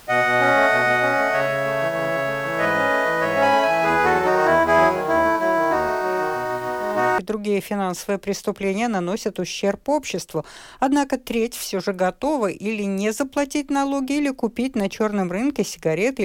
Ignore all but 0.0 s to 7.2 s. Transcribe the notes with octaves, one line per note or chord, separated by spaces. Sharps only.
B2 D#5 F#5
B2
C#4
A3
B2
B2
C#4
A3
C#3 C#5 E5
C#3
A3
E3
C#3
C#3
A3
E3
G#2 B4 D#5
C#4
A3
E3
G#2 C#5 E5
C#4
G#5 B5
A3
E3 E5 G#5
E2 G#4 B4
E2
F#4 A4
F#3
D#4 F#4
D#3
E2 E4
E2 E4 G#4
F#3
D#3
D#2 E4
A3
F#3 E4
D#3
D#2 D#4 F#4
A3
F#3
D#3
B2
B2
B3
G#3
B2 D#4 F#4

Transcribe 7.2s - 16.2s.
и другие финансовые преступления наносят ущерб обществу. Однако треть все же готова или не заплатить налоги, или купить на черном рынке сигареты,